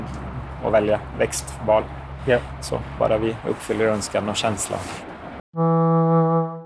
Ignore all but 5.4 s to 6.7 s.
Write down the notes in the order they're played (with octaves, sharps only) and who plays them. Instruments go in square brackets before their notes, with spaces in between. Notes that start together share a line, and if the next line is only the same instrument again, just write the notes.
[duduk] E3